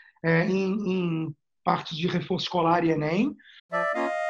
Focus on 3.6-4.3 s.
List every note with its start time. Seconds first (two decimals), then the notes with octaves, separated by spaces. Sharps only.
3.72 F3 D5 E5
3.94 A#3 C#4 F4 D#5 F5